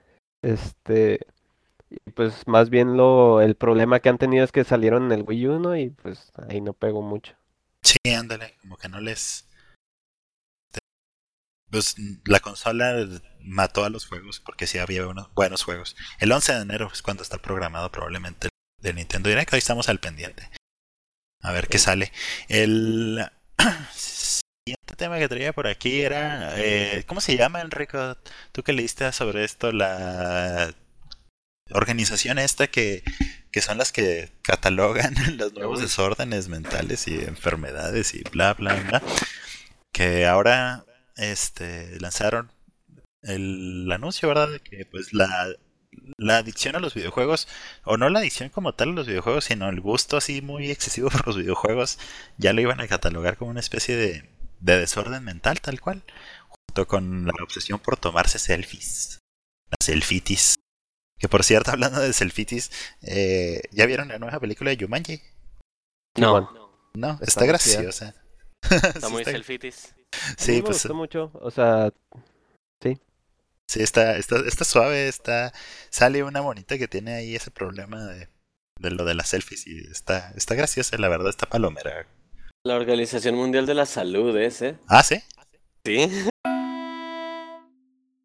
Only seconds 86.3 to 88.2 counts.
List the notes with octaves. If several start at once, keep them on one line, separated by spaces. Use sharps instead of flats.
C4 E4 E5